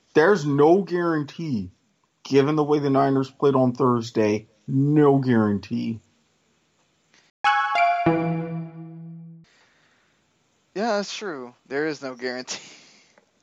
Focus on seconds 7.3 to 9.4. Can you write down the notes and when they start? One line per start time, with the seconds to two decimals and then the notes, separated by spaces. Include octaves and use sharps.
7.44 G#5 C#6 E6 F#6 G#6
7.75 F5 D7
8.06 E3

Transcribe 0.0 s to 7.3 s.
There's no guarantee, given the way the Niners played on Thursday, no guarantee.